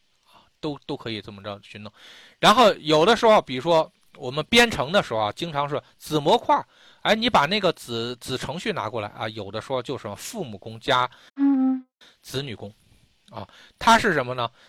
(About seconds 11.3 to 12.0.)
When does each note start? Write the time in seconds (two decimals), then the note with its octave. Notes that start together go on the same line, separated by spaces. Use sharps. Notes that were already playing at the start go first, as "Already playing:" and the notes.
11.38 C#4
11.54 C4